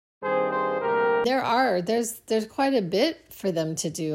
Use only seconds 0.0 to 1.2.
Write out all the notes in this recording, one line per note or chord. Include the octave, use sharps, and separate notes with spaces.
G2 D#3 G3 C4 G#4 C5
G#4 C5
D2 C3 G3 A#3 G4 A#4